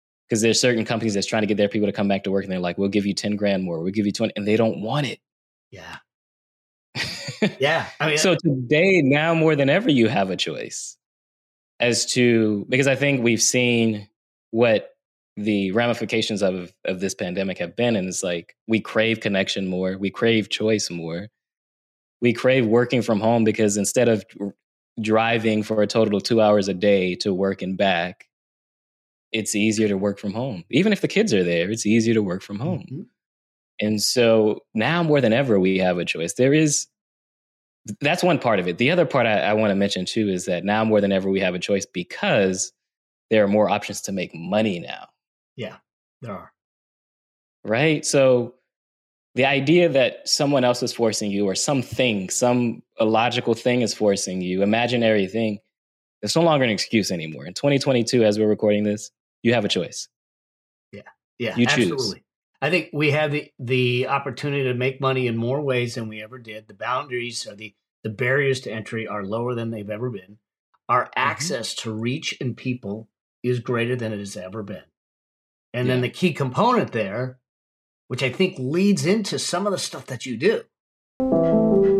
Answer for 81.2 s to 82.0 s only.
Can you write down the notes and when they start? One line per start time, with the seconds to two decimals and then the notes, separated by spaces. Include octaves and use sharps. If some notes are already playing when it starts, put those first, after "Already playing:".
Already playing: C4
81.32 E3
81.52 A3
81.71 G3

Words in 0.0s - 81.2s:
because there's certain companies that's trying to get their people to come back to work and they're like, we'll give you 10 grand more. We'll give you 20 and they don't want it. Yeah. yeah. I mean, so uh today, now more than ever, you have a choice as to, because I think we've seen what the ramifications of, of this pandemic have been. And it's like, we crave connection more. We crave choice more. We crave working from home because instead of driving for a total of two hours a day to work and back, it's easier to work from home. Even if the kids are there, it's easier to work from home. Mm-hmm. And so now more than ever, we have a choice. There is, that's one part of it. The other part I, I want to mention too is that now more than ever, we have a choice because there are more options to make money now. Yeah, there are. Right. So the idea that someone else is forcing you or something, some illogical thing is forcing you, imaginary thing, it's no longer an excuse anymore. In 2022, as we're recording this, you have a choice. Yeah. Yeah. You choose. Absolutely. I think we have the, the opportunity to make money in more ways than we ever did. The boundaries or the, the barriers to entry are lower than they've ever been. Our mm-hmm. access to reach and people is greater than it has ever been. And yeah. then the key component there, which I think leads into some of the stuff that you do,